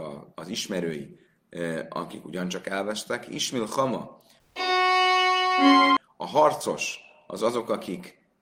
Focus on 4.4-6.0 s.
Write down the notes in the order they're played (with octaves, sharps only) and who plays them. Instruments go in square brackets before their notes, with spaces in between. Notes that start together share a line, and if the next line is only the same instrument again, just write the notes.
[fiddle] F#4
[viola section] C#4 C6